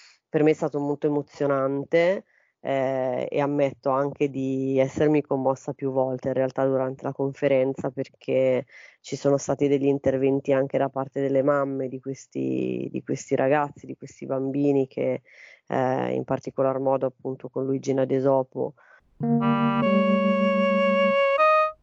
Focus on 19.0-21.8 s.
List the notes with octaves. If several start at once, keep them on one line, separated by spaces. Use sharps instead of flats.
D3 A#3
G3
G3 A3 C#5
D#5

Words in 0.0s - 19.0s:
Per me è stato molto emozionante eh, e ammetto anche di essermi commossa più volte in realtà durante la conferenza perché ci sono stati degli interventi anche da parte delle mamme di questi, di questi ragazzi, di questi bambini che eh, in particolar modo appunto con Luigina Desopo